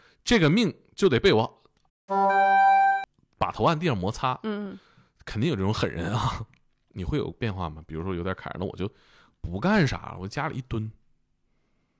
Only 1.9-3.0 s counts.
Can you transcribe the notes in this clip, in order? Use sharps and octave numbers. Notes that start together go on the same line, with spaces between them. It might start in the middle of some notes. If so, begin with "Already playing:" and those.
G3
G5